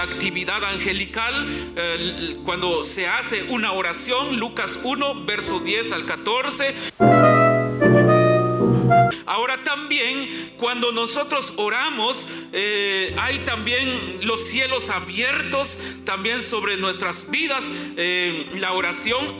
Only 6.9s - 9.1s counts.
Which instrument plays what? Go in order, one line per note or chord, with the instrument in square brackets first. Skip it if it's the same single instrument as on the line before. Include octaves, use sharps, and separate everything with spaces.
[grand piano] B2 G#3 B3 D4 [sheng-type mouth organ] F5
[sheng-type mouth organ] E5
D#5
E5
[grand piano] B2 F#3 A3 D4 F4 [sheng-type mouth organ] D5
[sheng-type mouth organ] D5
D#5
[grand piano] C2 B2 F#3 A#3
[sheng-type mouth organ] F5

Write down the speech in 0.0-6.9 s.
actividad angelical eh, cuando se hace una oración. Lucas 1, verso 10 al 14.